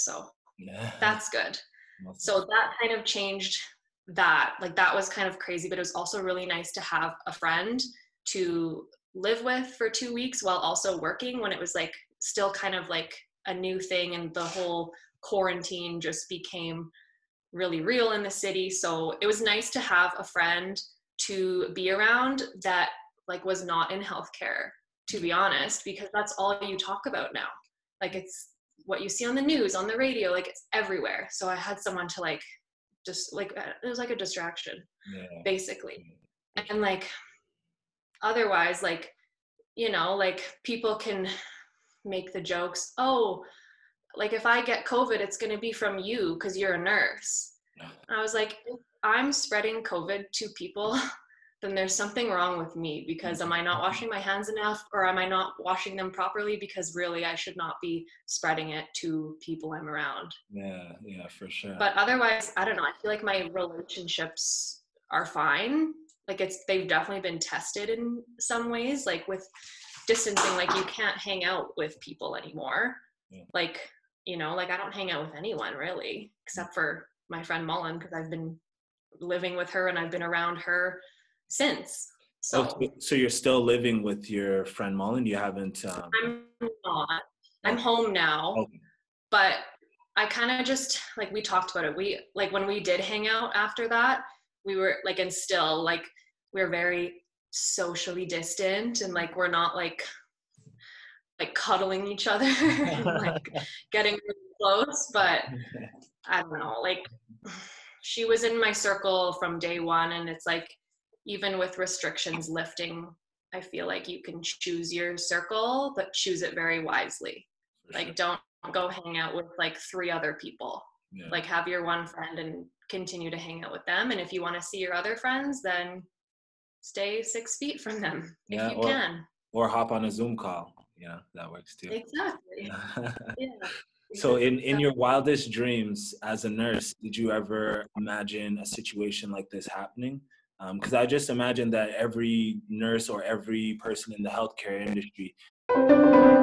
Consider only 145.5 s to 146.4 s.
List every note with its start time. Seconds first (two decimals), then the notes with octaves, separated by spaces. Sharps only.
145.69 B4
145.75 C4 C5
145.89 D4 D5
146.03 C4 C5
146.13 B3 B4
146.23 C4 C5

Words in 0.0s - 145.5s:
So yeah. that's good. So that kind of changed that. Like that was kind of crazy, but it was also really nice to have a friend to live with for two weeks while also working when it was like still kind of like a new thing and the whole quarantine just became really real in the city. So it was nice to have a friend to be around that like was not in healthcare, to be honest, because that's all you talk about now. Like it's what you see on the news, on the radio, like it's everywhere. So I had someone to like just like uh, it was like a distraction, yeah. basically. And like otherwise, like, you know, like people can make the jokes, oh, like if I get COVID, it's going to be from you because you're a nurse. I was like, I'm spreading COVID to people, then there's something wrong with me because am I not mm-hmm. washing my hands enough or am I not washing them properly? Because really, I should not be spreading it to people I'm around. Yeah, yeah, for sure. But otherwise, I don't know. I feel like my relationships are fine. Like it's, they've definitely been tested in some ways, like with distancing, like you can't hang out with people anymore. Yeah. Like you know like i don't hang out with anyone really except for my friend mullen because i've been living with her and i've been around her since so oh, so you're still living with your friend mullen you haven't um... i'm not i'm home now okay. but I kind of just like we talked about it. We like when we did hang out after that, we were like and still like we're very socially distant and like we're not like like cuddling each other and like getting really close, but I don't know, like she was in my circle from day one and it's like even with restrictions lifting, I feel like you can choose your circle, but choose it very wisely. For like sure. don't go hang out with like three other people. Yeah. Like have your one friend and continue to hang out with them. And if you want to see your other friends, then stay six feet from them yeah, if you or, can. Or hop on a Zoom call. Yeah, that works too. Exactly. yeah. So in, in your wildest dreams as a nurse, did you ever imagine a situation like this happening? Because um, I just imagine that every nurse or every person in the healthcare industry